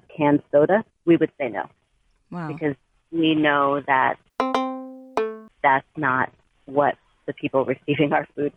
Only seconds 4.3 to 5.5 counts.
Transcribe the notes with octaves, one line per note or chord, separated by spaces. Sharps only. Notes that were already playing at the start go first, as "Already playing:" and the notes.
C4
C4
A3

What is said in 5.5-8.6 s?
that's not what the people receiving our food